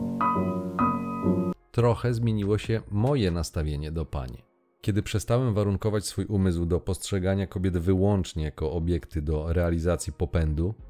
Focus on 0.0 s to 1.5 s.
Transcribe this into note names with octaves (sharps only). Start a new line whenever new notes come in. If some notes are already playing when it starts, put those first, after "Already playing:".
Already playing: F#1
B5 D#6
F#2 F3
F#1 B5 D#6
F#2 F3